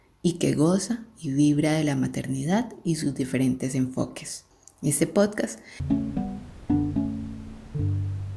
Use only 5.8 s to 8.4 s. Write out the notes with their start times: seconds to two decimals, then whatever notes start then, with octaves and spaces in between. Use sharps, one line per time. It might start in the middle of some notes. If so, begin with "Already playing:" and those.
Already playing: E2 C#3
5.90 A3 C#4
6.17 G3 B3
6.69 F#2 D3 B3 D4
6.96 A3 C#4
7.74 G2 D3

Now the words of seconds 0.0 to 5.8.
y que goza y vibra de la maternidad y sus diferentes enfoques. Este podcast